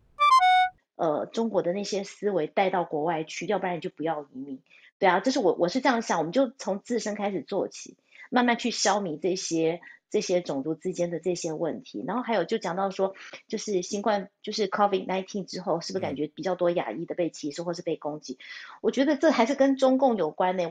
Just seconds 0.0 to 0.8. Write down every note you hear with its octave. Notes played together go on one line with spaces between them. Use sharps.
D6
C6
F#5